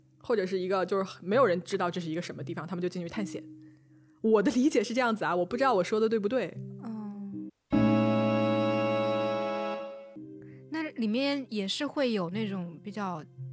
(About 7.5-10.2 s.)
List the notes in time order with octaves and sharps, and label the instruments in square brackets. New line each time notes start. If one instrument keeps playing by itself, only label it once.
[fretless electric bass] A#2 A3 C#4 [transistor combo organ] G#3 E4 [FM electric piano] D#4 [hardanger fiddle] C#5